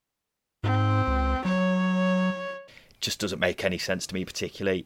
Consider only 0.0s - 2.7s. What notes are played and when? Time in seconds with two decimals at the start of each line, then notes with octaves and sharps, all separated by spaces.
0.63 G#2 C4
1.07 C#2
1.45 F#3 C#5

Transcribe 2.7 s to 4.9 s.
just doesn't make any sense to me particularly.